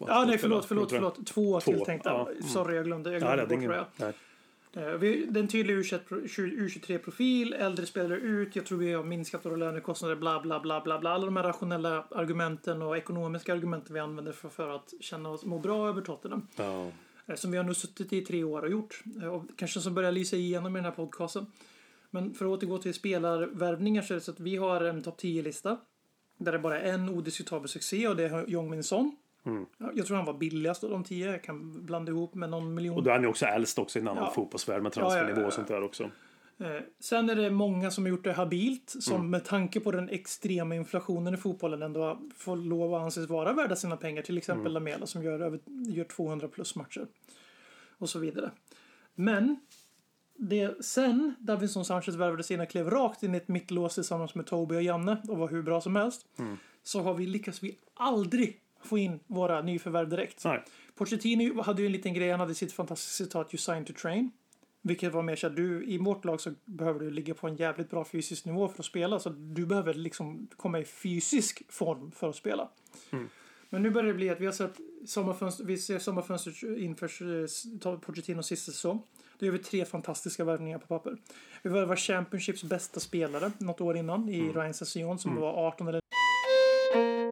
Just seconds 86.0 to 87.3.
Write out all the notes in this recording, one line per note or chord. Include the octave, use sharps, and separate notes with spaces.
B5
C5
A#3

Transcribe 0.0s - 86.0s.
va? Ja, nej, förlåt, förlåt, förlåt. Två, Två, tilltänkta. ja, mm. Sorry, jag glömde. Jag Ja, glömde det är bort ingen... jag. nej. Eh, vi- Den tydliga U23-profil, äldre spelare ut, jag tror vi har minskat våra lönekostnader, bla bla bla bla bla. Alla de här rationella argumenten och ekonomiska argumenten vi använder för, för att känna oss må bra över Tottenham. Eh, Som vi har nu suttit i tre år och gjort. Eh, Och kanske som börjar lysa igenom i den här podcasten. Men för att återgå till spelarvärvningar så är det så att vi har en topp 10-lista. Där det bara är en odiskutabel succé och det är Jong Min Son. Mm. Ja, Jag tror han var billigast av de tio. Jag kan blanda ihop med någon miljon. Och då är han ju också äldst också i en annan Ja. fotbollsvärld med transfernivå ja, och sånt där också. Eh, Sen är det många som har gjort det habilt som Mm. med tanke på den extrema inflationen i fotbollen ändå får lov att anses vara värda sina pengar. Till exempel Mm. Lamela som gör, över, gör 200 plus matcher. Och så vidare. Men det, sen Davinson Sanchez värvades in och klev rakt in i ett mittlås tillsammans med Toby och Janne och var hur bra som helst. Mm. Så har vi lyckats vi aldrig få in våra nyförvärv direkt. Nej. Pochettino hade ju en liten grej, han hade sitt fantastiska citat You sign to train. Vilket var mer så att du, i vårt lag så behöver du ligga på en jävligt bra fysisk nivå för att spela. Så du behöver liksom komma i fysisk form för att spela. Men nu börjar det bli att vi har sett sommarfönster, vi ser sommarfönstret inför eh, Pochettinos sista säsong. Då gör vi tre fantastiska värvningar på papper. Vi värvar Championships bästa spelare något år innan i Ryan Session som var 18 eller